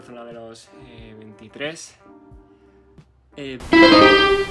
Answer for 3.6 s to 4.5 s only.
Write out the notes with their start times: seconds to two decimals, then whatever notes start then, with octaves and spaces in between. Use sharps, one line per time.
3.73 E4
3.82 C5
3.92 D#4
4.01 G4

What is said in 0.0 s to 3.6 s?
zona de los 23. Eh,